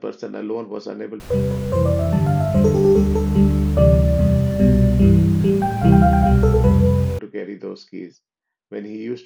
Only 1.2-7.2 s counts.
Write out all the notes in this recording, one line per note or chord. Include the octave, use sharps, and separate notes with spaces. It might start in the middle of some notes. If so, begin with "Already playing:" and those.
E2 C3 G3 B4
B4
F2 C3 E3 C5
D5
E5
G2 D3 G3 A5
F5
E5
E2 D3 G3 C5
A4
G4
G4
D2 D3 G3 A4
A4
D2 D3 G3
D2 C3 E3 G3 D5
E2 C3 G3
C2 B2 G3
G2 E3 G3
A2 G3
G5
D2 C3 E3 G3 F5
G5
F5
G5
C2 B2 G3 F5
A4
A4
F2 C3 G3 B4